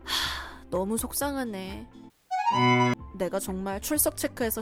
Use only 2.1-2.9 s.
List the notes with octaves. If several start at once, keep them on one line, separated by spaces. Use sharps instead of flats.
F#5
G#5
A#5
B2 B5
B5